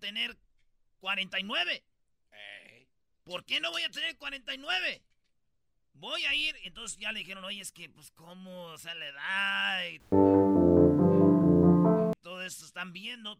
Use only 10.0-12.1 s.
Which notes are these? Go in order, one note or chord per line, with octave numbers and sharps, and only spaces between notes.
G2 A4
D4
F2 A3
D3
G2 F3
E4
F2 D3
F3
A3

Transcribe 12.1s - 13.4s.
todo eso están viendo,